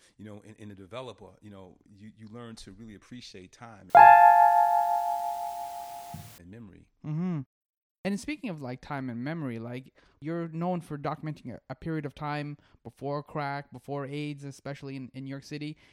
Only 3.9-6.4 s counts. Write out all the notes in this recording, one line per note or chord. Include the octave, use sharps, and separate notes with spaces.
F5 G#5 A5